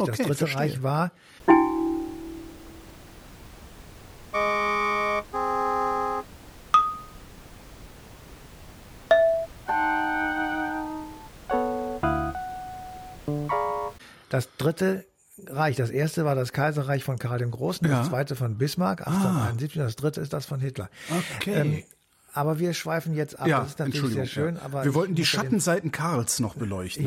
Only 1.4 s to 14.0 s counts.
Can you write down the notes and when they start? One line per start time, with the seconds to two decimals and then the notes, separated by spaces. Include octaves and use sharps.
1.48 D4 E4 F#4 G5 G#5
4.34 G#3 D#5 C#6 D6
5.33 C4 G#4
6.74 D#6
9.11 E5
9.68 D#4 F#5 G5 A5 C6
11.50 B3 A4 C#5 F#5
12.03 D2 E4 F5 F#5 D#6 F#6
12.35 F#5
13.28 D3
13.49 G#4 D5 F5 A#5 B5 C#6